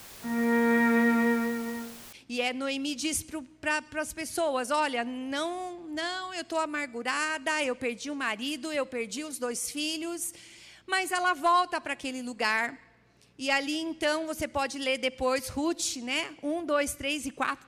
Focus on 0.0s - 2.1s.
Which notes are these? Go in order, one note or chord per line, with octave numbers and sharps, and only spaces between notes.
A#3 A#4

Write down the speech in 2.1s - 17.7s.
e é, Noemi diz para as pessoas: Olha, não, não, eu estou amargurada, eu perdi o marido, eu perdi os dois filhos mas ela volta para aquele lugar. E ali então você pode ler depois Ruth, né? Um, dois, três e quatro,